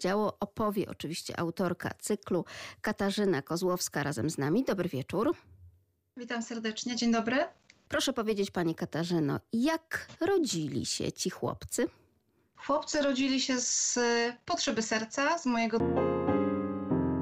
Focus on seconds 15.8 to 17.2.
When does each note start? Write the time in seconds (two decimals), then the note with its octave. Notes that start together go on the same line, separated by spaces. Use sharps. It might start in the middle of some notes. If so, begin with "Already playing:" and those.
Already playing: F2 C#3 F3 A#3
15.96 G#4 C5
16.27 G2 G3 C#4 G#4 C5
16.90 F2 C3 D#3